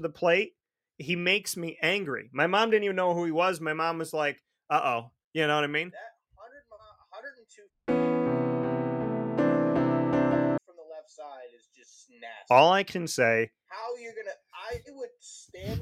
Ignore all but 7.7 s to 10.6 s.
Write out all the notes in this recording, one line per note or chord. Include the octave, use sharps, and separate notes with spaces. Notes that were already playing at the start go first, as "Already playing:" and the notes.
E3 B3 C#4
C3
C3
A3
E3 C4 D4
C3 D4 E4
C3 C4 D4
D4 E4